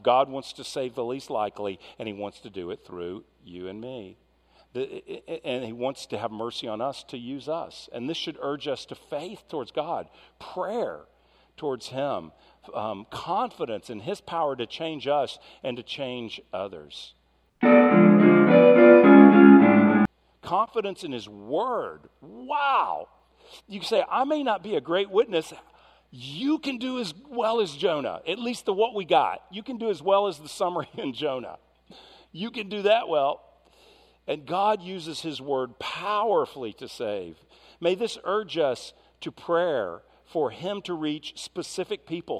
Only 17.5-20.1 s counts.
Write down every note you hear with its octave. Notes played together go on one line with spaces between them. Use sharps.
B3 F#4 A4 D5
D3 F3 G#3
D3 F3 G#3
B3 F4 B4 D5
B3 F4 B4 D5
G#3 C#4 F4 G#4
G#3 C#4 F4 G#4
A2 G#3 D4
A2 G#3